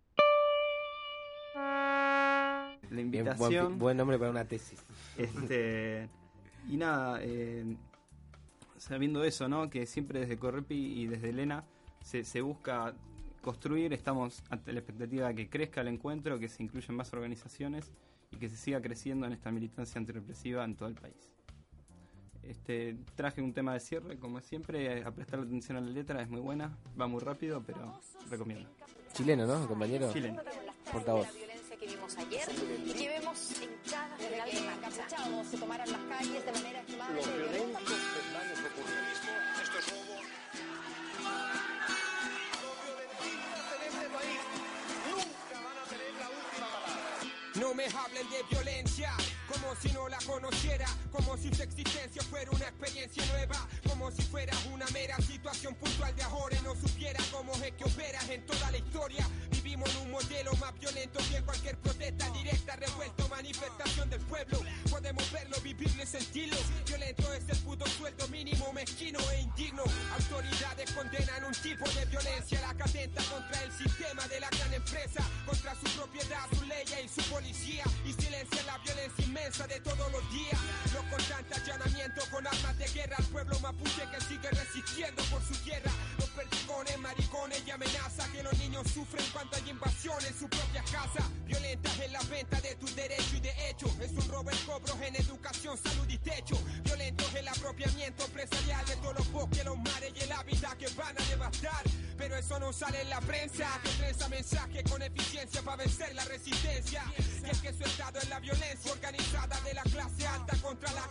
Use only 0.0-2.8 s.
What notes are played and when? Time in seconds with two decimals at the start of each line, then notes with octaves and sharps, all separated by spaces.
0.19 D5
1.57 C#4